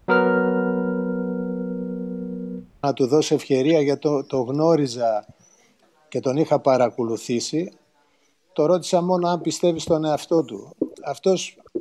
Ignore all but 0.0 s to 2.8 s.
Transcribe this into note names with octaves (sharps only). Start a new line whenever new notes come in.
F#3 B3 A#4 B4 F6